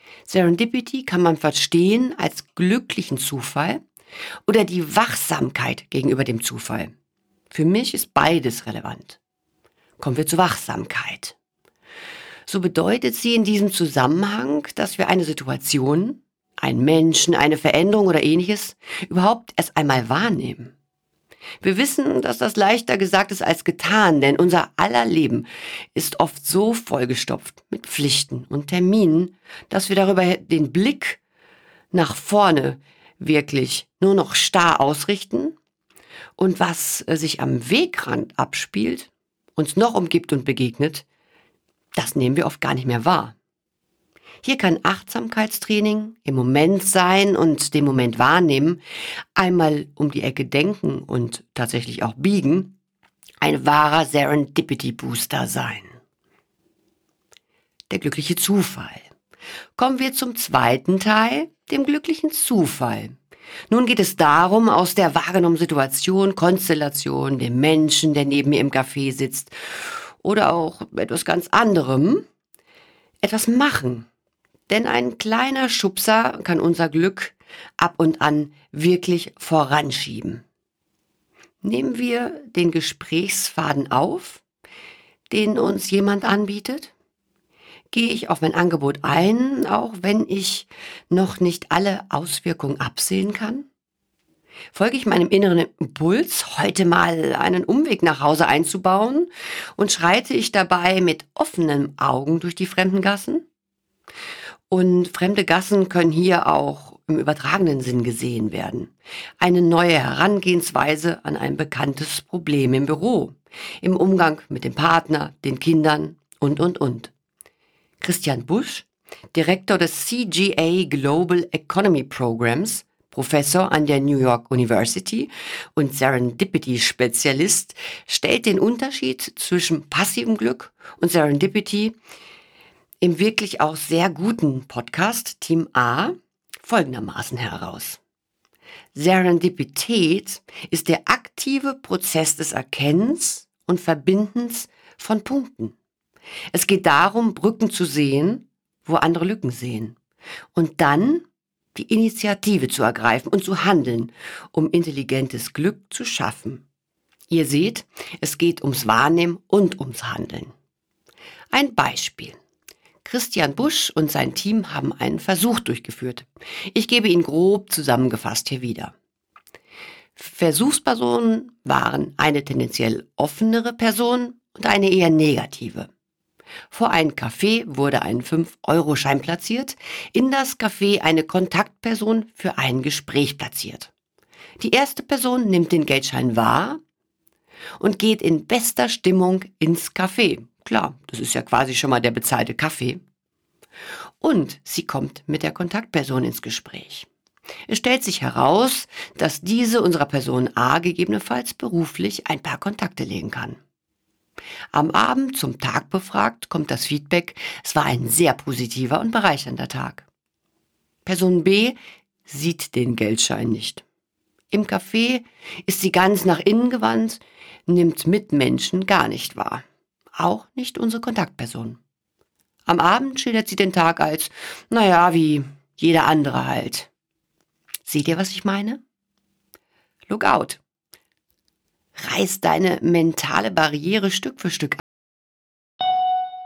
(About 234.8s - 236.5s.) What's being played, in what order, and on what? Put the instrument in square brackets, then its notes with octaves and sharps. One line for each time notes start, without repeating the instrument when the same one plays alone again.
[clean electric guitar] F#5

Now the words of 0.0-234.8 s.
Serendipity kann man verstehen als glücklichen Zufall oder die Wachsamkeit gegenüber dem Zufall. Für mich ist beides relevant. Kommen wir zur Wachsamkeit. So bedeutet sie in diesem Zusammenhang, dass wir eine Situation, einen Menschen, eine Veränderung oder ähnliches überhaupt erst einmal wahrnehmen. Wir wissen, dass das leichter gesagt ist als getan, denn unser aller Leben ist oft so vollgestopft mit Pflichten und Terminen, dass wir darüber den Blick nach vorne wirklich nur noch starr ausrichten und was sich am Wegrand abspielt, uns noch umgibt und begegnet, das nehmen wir oft gar nicht mehr wahr. Hier kann Achtsamkeitstraining im Moment sein und den Moment wahrnehmen, einmal um die Ecke denken und tatsächlich auch biegen, ein wahrer Serendipity Booster sein. Der glückliche Zufall. Kommen wir zum zweiten Teil, dem glücklichen Zufall. Nun geht es darum, aus der wahrgenommenen Situation, Konstellation, dem Menschen, der neben mir im Café sitzt, oder auch etwas ganz anderem, etwas machen, denn ein kleiner Schubser kann unser Glück ab und an wirklich voranschieben. Nehmen wir den Gesprächsfaden auf, den uns jemand anbietet? Gehe ich auf mein Angebot ein, auch wenn ich noch nicht alle Auswirkungen absehen kann? Folge ich meinem inneren Impuls, heute mal einen Umweg nach Hause einzubauen und schreite ich dabei mit offenen Augen durch die fremden Gassen? Und fremde Gassen können hier auch im übertragenen Sinn gesehen werden. Eine neue Herangehensweise an ein bekanntes Problem im Büro, im Umgang mit dem Partner, den Kindern und, und, und. Christian Busch, Direktor des CGA Global Economy Programs, Professor an der New York University und Serendipity-Spezialist, stellt den Unterschied zwischen passivem Glück und Serendipity im wirklich auch sehr guten Podcast Team A folgendermaßen heraus. Serendipität ist der aktive Prozess des Erkennens und Verbindens von Punkten. Es geht darum, Brücken zu sehen, wo andere Lücken sehen. Und dann die Initiative zu ergreifen und zu handeln, um intelligentes Glück zu schaffen. Ihr seht, es geht ums Wahrnehmen und ums Handeln. Ein Beispiel. Christian Busch und sein Team haben einen Versuch durchgeführt. Ich gebe ihn grob zusammengefasst hier wieder. Versuchspersonen waren eine tendenziell offenere Person und eine eher negative. Vor ein Café wurde ein 5-Euro-Schein platziert, in das Café eine Kontaktperson für ein Gespräch platziert. Die erste Person nimmt den Geldschein wahr und geht in bester Stimmung ins Café. Klar, das ist ja quasi schon mal der bezahlte Kaffee. Und sie kommt mit der Kontaktperson ins Gespräch. Es stellt sich heraus, dass diese unserer Person A gegebenenfalls beruflich ein paar Kontakte legen kann. Am Abend zum Tag befragt kommt das Feedback, es war ein sehr positiver und bereichernder Tag. Person B sieht den Geldschein nicht. Im Café ist sie ganz nach innen gewandt, nimmt Mitmenschen gar nicht wahr. Auch nicht unsere Kontaktperson. Am Abend schildert sie den Tag als, naja, wie jeder andere halt. Seht ihr, was ich meine? Look out. Reiß deine mentale Barriere Stück für Stück